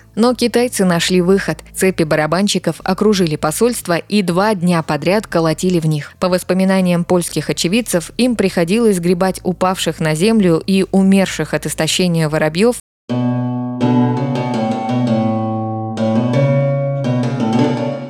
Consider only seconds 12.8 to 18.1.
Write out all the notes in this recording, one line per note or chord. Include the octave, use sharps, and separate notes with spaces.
B2
B2 D3
C#3
B2
A2
A2
B2
A2
A2
B2
C#3
B2
C#3
A2
B2
D3
C#3
C#3